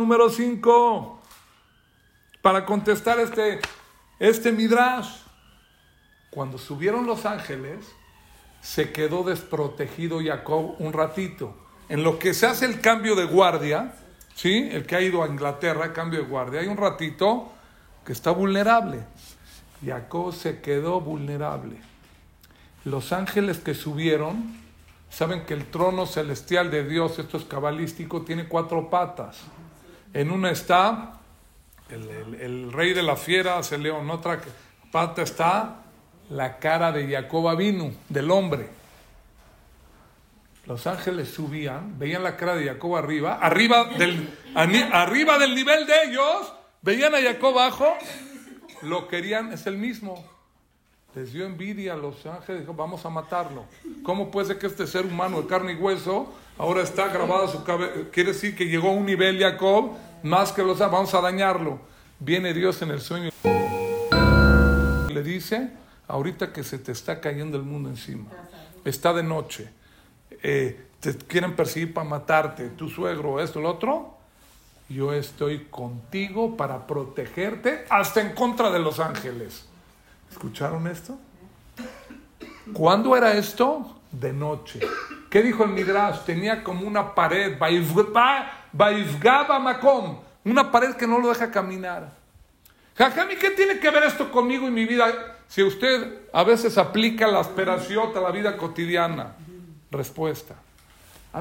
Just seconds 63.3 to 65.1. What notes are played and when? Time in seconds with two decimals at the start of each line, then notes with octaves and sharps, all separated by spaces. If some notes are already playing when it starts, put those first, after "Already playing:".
63.44 A#4 G#5
64.12 G#1 C#2 E4 C5 F6